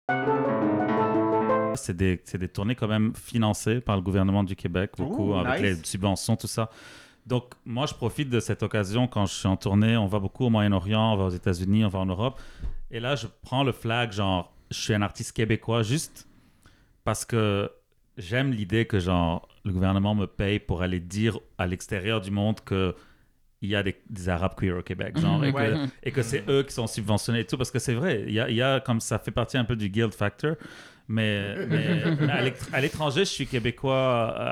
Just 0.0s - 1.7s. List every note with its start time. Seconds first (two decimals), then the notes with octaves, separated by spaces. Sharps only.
0.09 C3 F#5
0.22 C#3 A4
0.35 C3
0.45 A2 C#5
0.62 G#2 D#4
0.80 F#5
0.88 A2
0.97 A4
1.14 A2 E4
1.32 A4
1.41 A2
1.49 C5